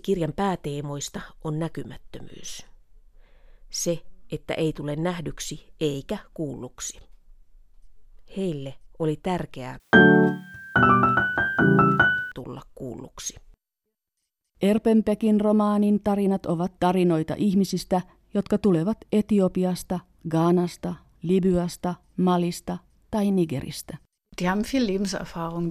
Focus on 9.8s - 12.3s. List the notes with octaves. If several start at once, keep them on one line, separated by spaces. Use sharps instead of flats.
D3 F#3 A3 G6
B2 G3 F#6
E6
D6
E6
F#6
G6
C#3 E3 G3 F#6
E6
F#6